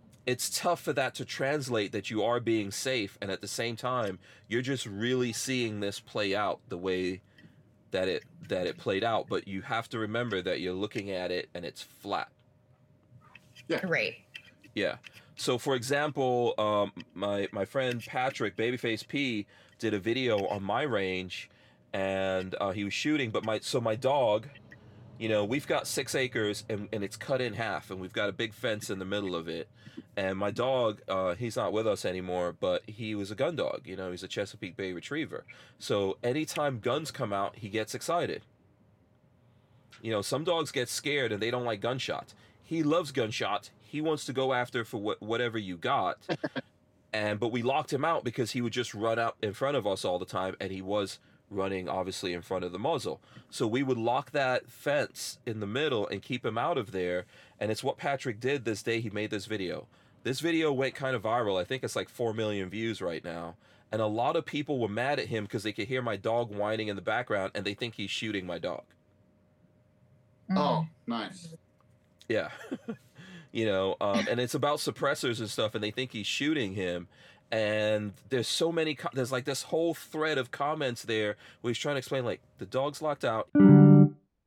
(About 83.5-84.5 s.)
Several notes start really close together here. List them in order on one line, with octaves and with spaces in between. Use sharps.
D4 G3 F#3 D3